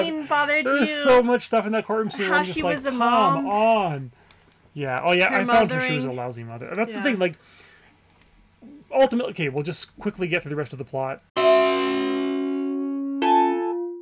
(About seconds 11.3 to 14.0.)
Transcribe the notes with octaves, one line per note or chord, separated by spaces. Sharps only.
C#4 F#4 E5 C6
F4 A4 G#5 A5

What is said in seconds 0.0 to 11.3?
scene bothered There's you. so much stuff in that courtroom scene. How she like, was a Come mom. on. Yeah. Oh yeah. Her I found her she was a lousy mother. That's the thing. Like, ultimately, okay. We'll just quickly get through the rest of the plot.